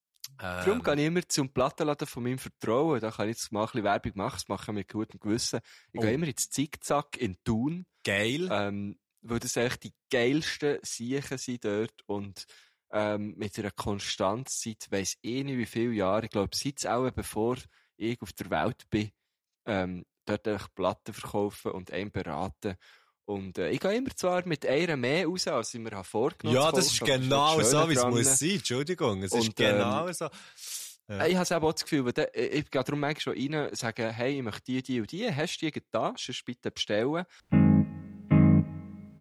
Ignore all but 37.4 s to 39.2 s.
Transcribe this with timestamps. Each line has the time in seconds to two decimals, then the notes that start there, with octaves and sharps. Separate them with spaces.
37.52 F#2 D#3 G#3 C4 D#4
38.31 F#2 D#3 G#3 C4 D#4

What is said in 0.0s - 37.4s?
Darum Ähm, gehe ich immer zum Plattenladen von meinem Vertrauen. Da kann ich jetzt mal ein bisschen Werbung machen. Das mache ich mit gutem Gewissen. Ich Oh. gehe immer ins Zickzack in Thun, geil. ähm, weil das echt die geilsten Siechen sind dort und ähm, mit einer Konstanz seit weiss ich nicht wie viele Jahre. Ich glaube, seit auch bevor ich auf der Welt bin, ähm, dort Platten verkaufen und einen beraten. Und äh, ich gehe immer zwar mit einer mehr raus, als ich mir habe vorgenommen ja, zu das ist genau das so, wie es muss sein. Entschuldigung, es ist Und, ähm, genau so. Ja. Äh, Ich habe eben auch das Gefühl, weil äh, ich gehe darum manchmal schon rein, sagen, hey, ich möchte die, die und die, hast du die da, sonst bitte bestellen.